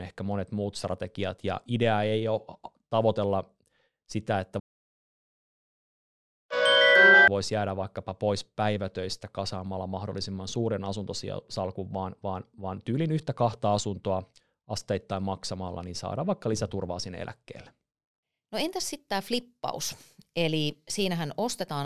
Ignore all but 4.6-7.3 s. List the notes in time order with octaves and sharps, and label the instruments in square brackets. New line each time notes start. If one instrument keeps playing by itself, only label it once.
[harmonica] B4 C#5 D#5
[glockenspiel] G7
B6
[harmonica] F#3 G3 [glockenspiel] G6
[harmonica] D5 F5 G#5